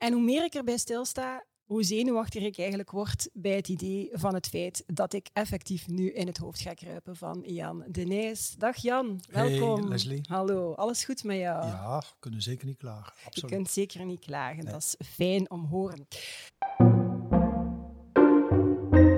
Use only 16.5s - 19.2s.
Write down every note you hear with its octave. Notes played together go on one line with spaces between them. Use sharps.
G5
A#2 F#3 B3
C#2 F3 A#3
D4 F4 F#4 A#4 C5
G2 F#4
F2 D#4 C5 A#6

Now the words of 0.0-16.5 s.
En hoe meer ik erbij stilsta, hoe zenuwachtig ik eigenlijk word bij het idee van het feit dat ik effectief nu in het hoofd ga kruipen van Jan de Nijs. Dag Jan, welkom. Hey Leslie. Hallo, alles goed met jou? Ja, we kunnen zeker niet klagen. Absoluut. Je kunt zeker niet klagen, dat is fijn om horen.